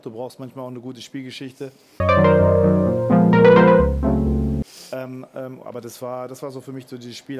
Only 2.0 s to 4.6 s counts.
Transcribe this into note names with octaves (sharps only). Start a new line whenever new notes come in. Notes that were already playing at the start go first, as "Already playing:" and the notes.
Already playing: F#2 C#5 D#5
C5 D5
D#3 F#3
A#4 C5
F#2
D#3 F#3
A#2
F3 G#3 B3
A#2 A#4
B4
F3 G#3 B3 A#4 C5
B4
C#2
C#3 F#3 A3 C4
C#2